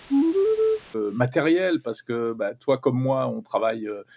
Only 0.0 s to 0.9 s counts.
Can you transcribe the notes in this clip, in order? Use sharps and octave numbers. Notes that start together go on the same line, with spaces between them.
C#4
E4
G4
A4
A4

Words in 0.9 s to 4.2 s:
matériel parce que bah, toi comme moi, on travaille